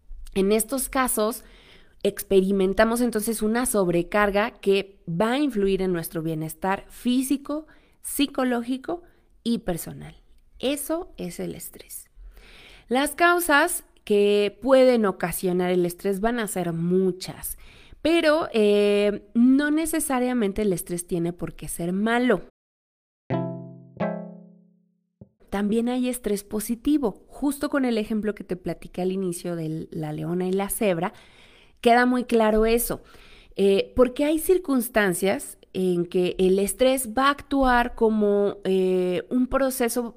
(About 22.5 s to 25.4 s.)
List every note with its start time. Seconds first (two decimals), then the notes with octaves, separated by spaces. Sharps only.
23.30 C3 F3 E4
24.00 F3 G#3 C#5 E5 G5